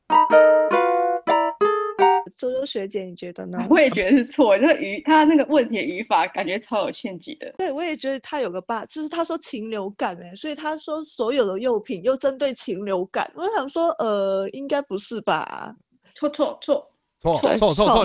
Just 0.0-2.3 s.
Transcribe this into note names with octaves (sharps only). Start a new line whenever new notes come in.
D#4 A#5 B5
D#4 A4 A#4 D#5
F4 F#4 B4 F5
E4 D5 F5 A#5
G#4 A4
G4 F#5 A#5